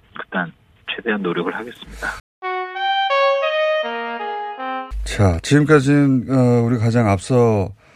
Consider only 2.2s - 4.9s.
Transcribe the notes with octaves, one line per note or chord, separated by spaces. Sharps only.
F#4
G5
C#5
D#5
A#3
G#4
C4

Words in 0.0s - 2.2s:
일단 최대한 노력을 하겠습니다.